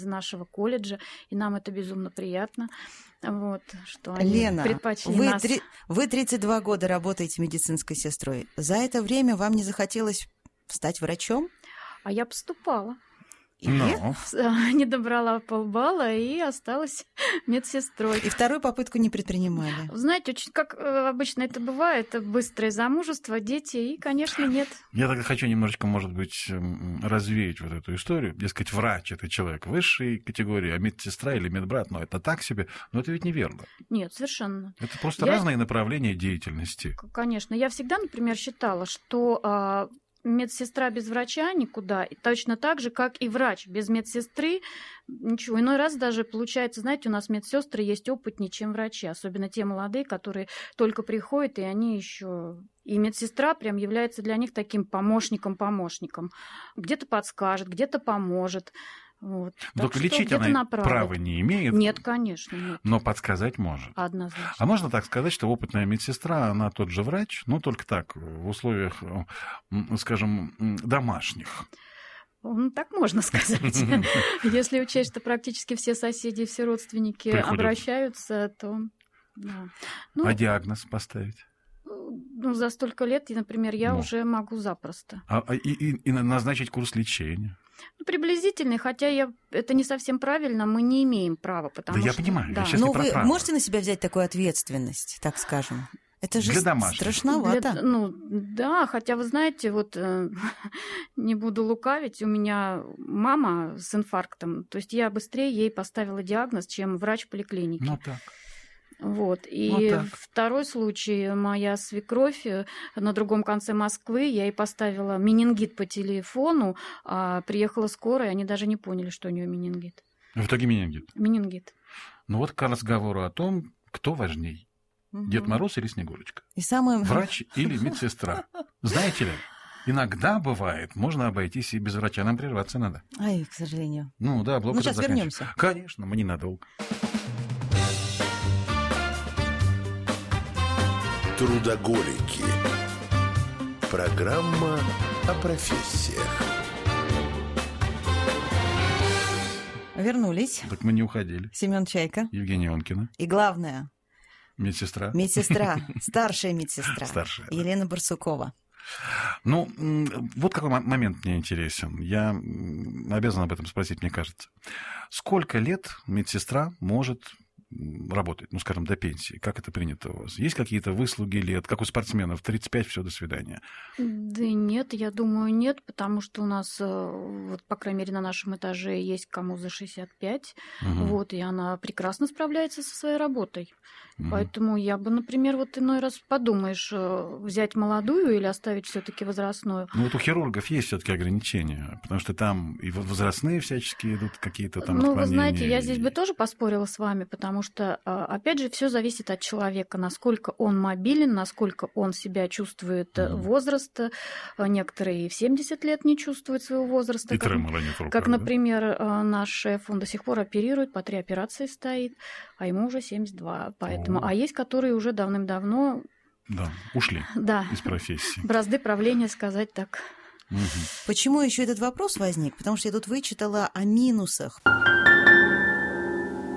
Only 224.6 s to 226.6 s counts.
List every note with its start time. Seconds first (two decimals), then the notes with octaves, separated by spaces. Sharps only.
224.66 F6
224.86 G6
225.06 A6
225.27 A6